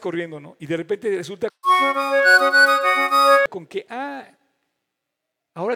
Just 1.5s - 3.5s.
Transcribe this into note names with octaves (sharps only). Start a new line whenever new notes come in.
F#4 C#6
C#4
C#4 D#6
C#5
F#4 F#6
C#4 D#6
C#4 F#6
C#5 D#6
F#4 D#6
C#4
C#4 D#6
C#5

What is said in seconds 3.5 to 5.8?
con que, ah, ahora